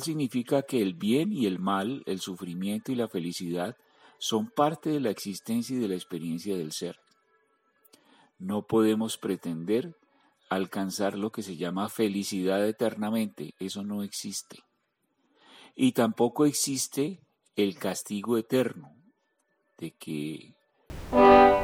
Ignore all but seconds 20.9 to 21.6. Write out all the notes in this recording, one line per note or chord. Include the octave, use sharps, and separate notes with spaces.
G3 B3 D4 G4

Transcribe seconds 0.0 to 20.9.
significa que el bien y el mal, el sufrimiento y la felicidad son parte de la existencia y de la experiencia del ser. No podemos pretender alcanzar lo que se llama felicidad eternamente, eso no existe. Y tampoco existe el castigo eterno, de que